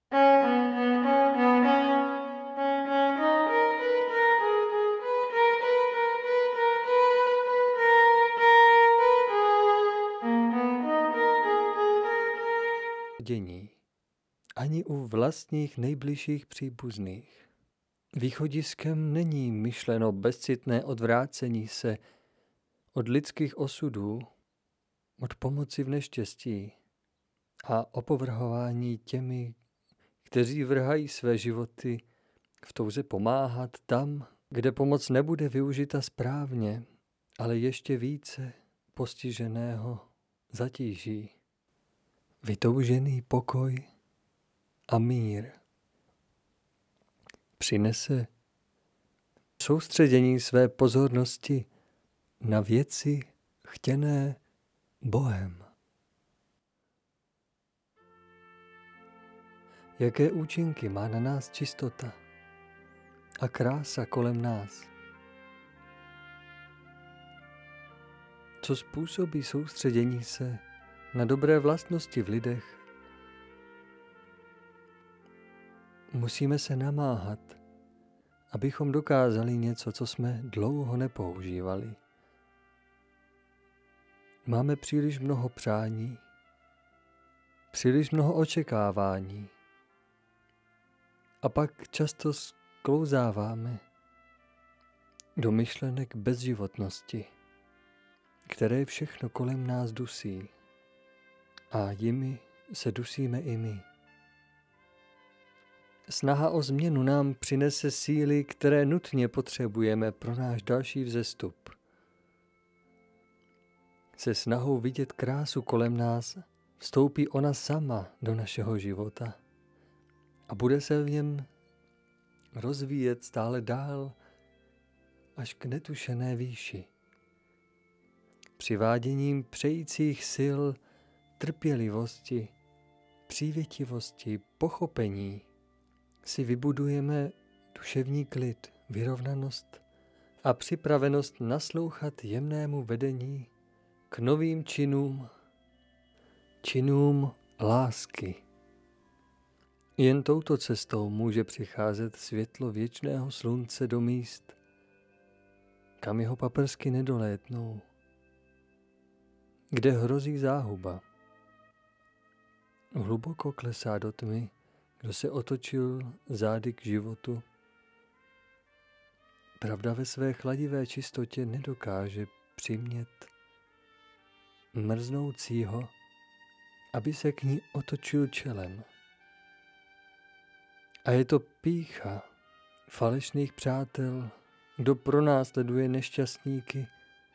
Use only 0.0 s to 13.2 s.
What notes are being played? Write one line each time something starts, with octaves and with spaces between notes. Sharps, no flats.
C#4
B3
B3
C#4
B3
C#4
C#4
C#4
D#4
A#4
B4
A#4
G#4
G#4
B4
A#4
B4
A#4
B4
A#4
B4
B4
A#4
A#4
B4
G#4
A#3
B3
D#4
A#4
G#4
G#4
A#4
A#4